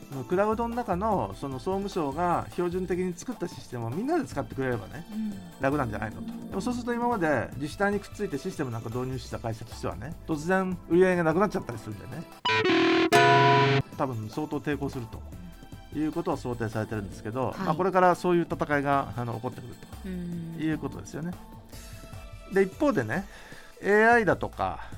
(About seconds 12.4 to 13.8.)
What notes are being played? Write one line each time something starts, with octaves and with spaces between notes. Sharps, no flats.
A4 B5
E4 F#4
C3 F4 G#4 B4